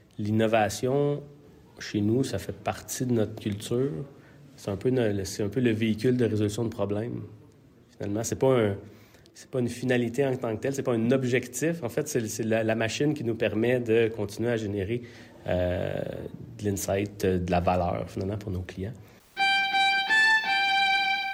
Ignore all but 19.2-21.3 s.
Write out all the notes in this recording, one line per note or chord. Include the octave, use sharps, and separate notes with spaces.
G5
G5
A5
G5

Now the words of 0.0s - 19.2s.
L'innovation chez nous, ça fait partie de notre culture. C'est un peu, c'est un le véhicule de résolution de problèmes. Finalement, c'est pas un, pas une finalité en tant que telle, c'est pas un objectif. En fait, c'est, la, machine qui nous permet de continuer à générer euh, de l'insight, de la valeur finalement pour nos clients.